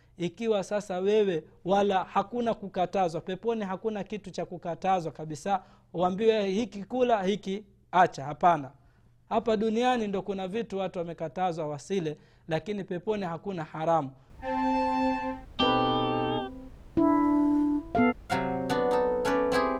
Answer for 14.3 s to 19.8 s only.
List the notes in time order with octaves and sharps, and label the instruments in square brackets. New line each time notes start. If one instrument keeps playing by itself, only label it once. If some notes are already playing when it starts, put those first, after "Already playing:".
[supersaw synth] C4 [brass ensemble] A5
[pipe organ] B2 D#4 A4 [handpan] C4 B4 [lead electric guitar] G4
[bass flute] D4 [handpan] E4
[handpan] B3 A4 F5
[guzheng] C3 F#3 F#4 F5
B3 D4 F#4
D#4 A4
A3 C#4 B4 D5
C4 E4 G4 G#4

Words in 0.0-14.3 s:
Ikiwa sasa wewe wala hakuna kukatazwa peponi hakuna kitu cha kukatazwa kabisa uambiwe hiki kula hiki acha. Hapana. Hapa duniani ndo kuna vitu watu wamekatazwa wasile lakini peponi hakuna haramu